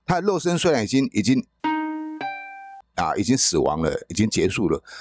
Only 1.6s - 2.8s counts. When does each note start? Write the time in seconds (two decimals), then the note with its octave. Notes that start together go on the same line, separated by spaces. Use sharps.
1.64 D#4
2.21 G5